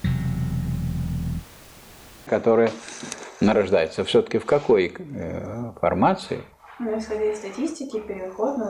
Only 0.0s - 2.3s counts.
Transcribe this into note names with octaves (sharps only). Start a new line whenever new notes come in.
E1 C3 F#3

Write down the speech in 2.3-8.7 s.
которая нарождается. Все-таки в какой э, формации? Ну, исходя из статистики, переходный